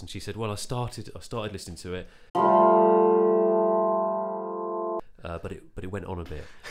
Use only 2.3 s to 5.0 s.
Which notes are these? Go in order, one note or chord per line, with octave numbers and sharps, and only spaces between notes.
F3 G3 A3